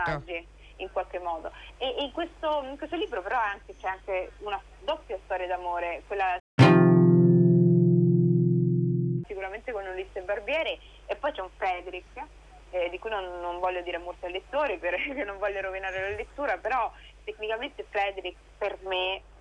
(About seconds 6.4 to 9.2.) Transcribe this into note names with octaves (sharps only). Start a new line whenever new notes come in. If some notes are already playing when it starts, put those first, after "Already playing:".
C3 D#3 F3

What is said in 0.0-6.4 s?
personaggi in qualche modo. E, in, questo, in, questo, libro però anche, c'è anche una doppia storia d'amore, quella